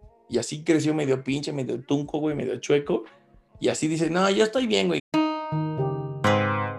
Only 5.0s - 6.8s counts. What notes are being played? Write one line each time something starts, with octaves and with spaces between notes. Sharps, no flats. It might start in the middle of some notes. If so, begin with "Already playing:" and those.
D#4
D#3
C#3 G4
G#2 C4 G#4 B4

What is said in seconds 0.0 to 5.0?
Y así creció medio pinche, medio tunco, güey, medio chueco. Y así dice, no, yo estoy bien, güey.